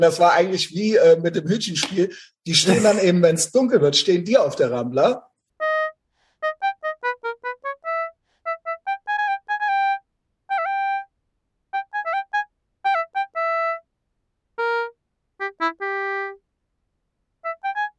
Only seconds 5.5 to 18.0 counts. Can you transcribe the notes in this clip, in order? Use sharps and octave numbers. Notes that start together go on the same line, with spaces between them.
D#5
D#5
G5
D#5
B4
A#4
B4
C#5
E5
E5
E5
G5
G#5
G#5
G5
G#5
G#5
G5
G5
E5
G5
G5
G#5
E5
G5
G#5
G5
E5
G5
E5
A#4
G4
E4
G4
E5
G5
G#5